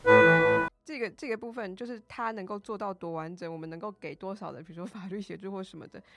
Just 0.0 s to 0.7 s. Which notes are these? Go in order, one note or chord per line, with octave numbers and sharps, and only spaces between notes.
A2 B4
E3
A2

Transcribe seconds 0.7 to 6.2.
这个这个部分就是他能够做到多完整，我们能够给多少的，比如说法律协助或什么的，